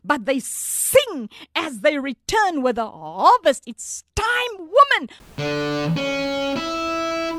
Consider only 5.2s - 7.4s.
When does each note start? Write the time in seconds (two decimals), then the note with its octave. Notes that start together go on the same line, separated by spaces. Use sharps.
5.39 D3
5.97 C#4
6.56 E4